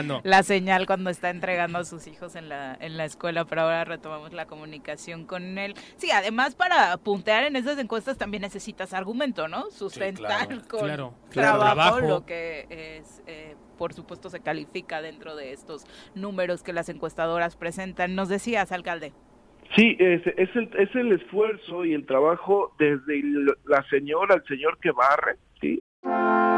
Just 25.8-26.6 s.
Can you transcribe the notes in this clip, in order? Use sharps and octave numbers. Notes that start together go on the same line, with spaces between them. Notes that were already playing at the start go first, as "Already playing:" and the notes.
A3 C4 F4